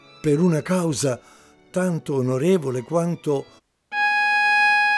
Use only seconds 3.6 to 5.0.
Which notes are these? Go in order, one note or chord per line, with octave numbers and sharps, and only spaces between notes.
G#5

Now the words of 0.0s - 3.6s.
per una causa tanto onorevole quanto